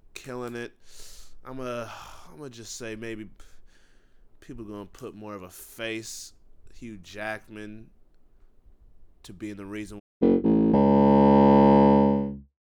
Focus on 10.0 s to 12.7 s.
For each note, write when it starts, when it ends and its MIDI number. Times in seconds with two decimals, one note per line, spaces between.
10.22 10.35 30
10.44 10.72 33
10.73 12.41 37